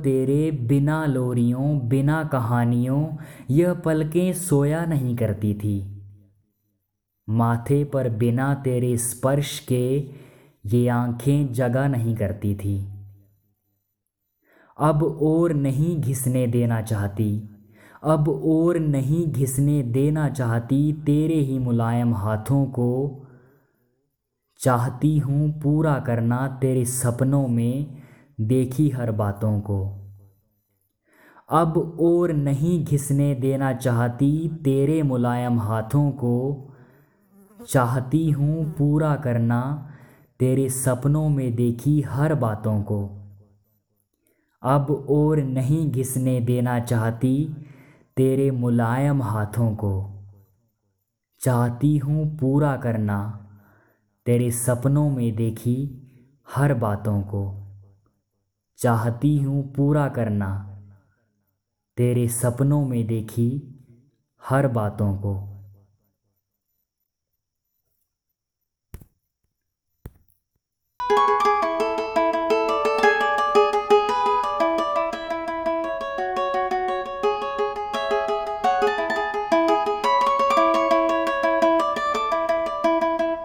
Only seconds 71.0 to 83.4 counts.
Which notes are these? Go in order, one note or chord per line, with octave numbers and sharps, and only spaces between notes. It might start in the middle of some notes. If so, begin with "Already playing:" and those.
Already playing: B4
G#4
C#6
G#4
G#4 D6
E4 C#6
A4
A4
E4
E4
A4
D5
A4
A5
G#4 G#5
D5
D5
G#4
G#4
G#4
B4
G#4
D5
E4
D5
E4
E4 E5
E4
E4
E4
C#5
C#5
F#4
C#5
F#4
F#4
C#5
C#5
G#4
C#5
G#4
G#4
C#5 E5
G#4
G#4
G#4
C#5 F#5
G#4
A5
E4
A5
G#4
G#4
E4
G#4
G#4
C#5 B5
C#5
C#6
C#5
D6
E4
C#5 C#6
E4
C#5
C#5
E4
E4
D5
D5
A4 D6
E4
E4
D5
E4
E4
E4